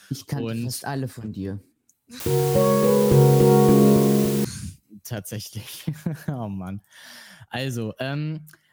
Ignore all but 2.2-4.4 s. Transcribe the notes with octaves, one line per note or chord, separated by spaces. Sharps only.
C#3 F#4 A#4
G#3 A#4 C#5
G#3 G#4 B4
C#3 F#4 A#4
G#3 F#4 A#4
G#3 C#4 F4
G#3
G#3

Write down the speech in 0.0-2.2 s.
Ich kannte und fast alle von dir.